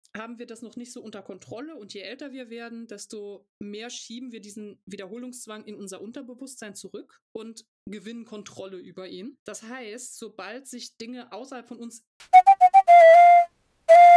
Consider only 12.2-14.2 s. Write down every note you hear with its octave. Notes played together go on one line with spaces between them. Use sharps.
F#5
G5
F#5
G5
F5
E5
F5
E5
F5